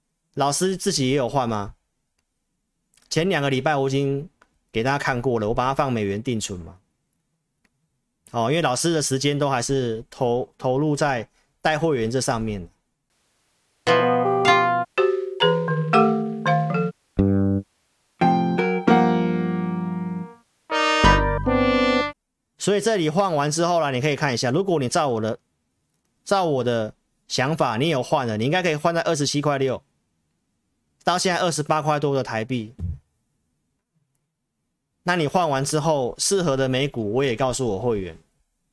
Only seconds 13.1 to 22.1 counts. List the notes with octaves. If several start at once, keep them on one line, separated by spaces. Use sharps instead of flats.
B2 E3 F3
B3
G4
F4 F5
F#4 G4 C5
E3 G#4 B4 A#5
D#3
A3 G4 A4 A#4 F#5 D6
D#3 C5 F5
F3 A4
G2
A2 C3 F3 G5
F#3 A#4
G2 F3 A#3 F#5
D#4 A#4 D5
G1 B5 G6
B3 C4 D4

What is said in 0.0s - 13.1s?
老师自己也有换吗？前两个礼拜我已经给大家看过了，我把它放美元定存嘛。哦，因为老师的时间都还是投投入在。带会员这上面，